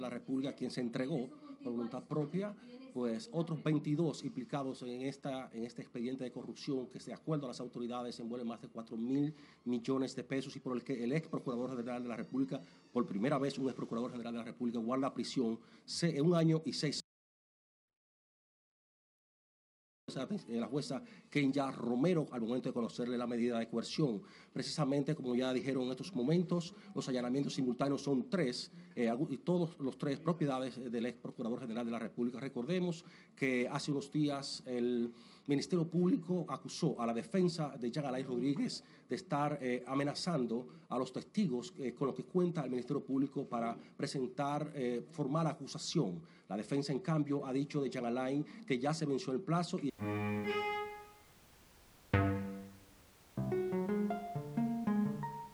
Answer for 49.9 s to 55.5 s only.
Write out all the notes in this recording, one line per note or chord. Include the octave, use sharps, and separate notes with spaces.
G#2
G#4
G2
C2
F#4
F#3
G#3
F5
D3
A#3
G#3
D3
A#5